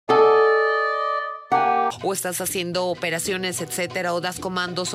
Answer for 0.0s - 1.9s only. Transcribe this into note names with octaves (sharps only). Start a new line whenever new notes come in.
A4 D5 D#5 F#5 G#5
A#3 G4 F#5 G#5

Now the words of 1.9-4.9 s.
o estás haciendo operaciones, etcétera, o das comandos,